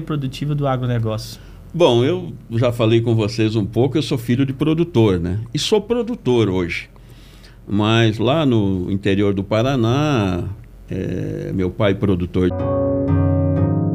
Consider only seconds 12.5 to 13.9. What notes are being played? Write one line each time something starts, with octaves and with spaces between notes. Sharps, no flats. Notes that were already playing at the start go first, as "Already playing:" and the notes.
Already playing: F#2 B3
C#2 B2 C#4
F#2 D#3
G#2 F3 D#4